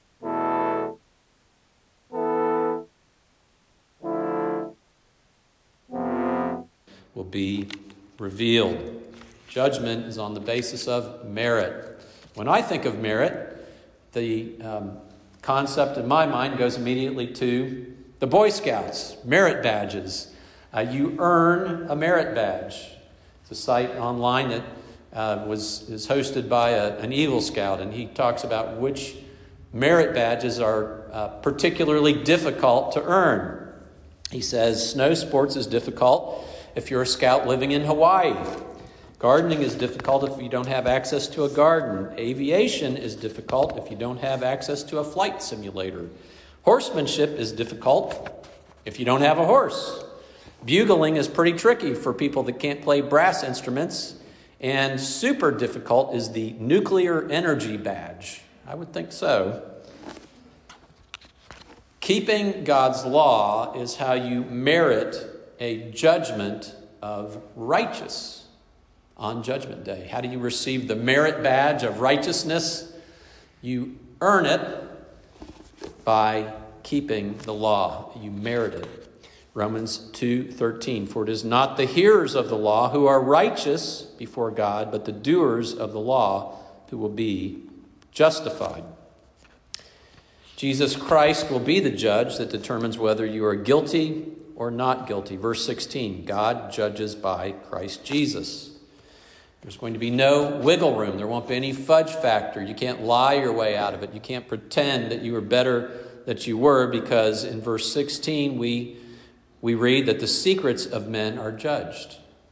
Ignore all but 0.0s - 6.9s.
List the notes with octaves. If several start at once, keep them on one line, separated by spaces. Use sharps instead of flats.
E2 B2 A3 E4 A4
E3 B3 E4 A4
D3 F3 A3 E4
F2 C3 F3 B3